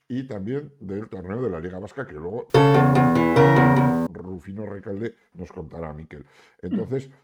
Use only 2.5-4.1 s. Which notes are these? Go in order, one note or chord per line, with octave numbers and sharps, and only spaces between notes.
C#3 A4
E2
E2
E3
C#3 A#4
E2
E2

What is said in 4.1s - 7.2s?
Rufino Recalde nos contará, Miquel. Entonces,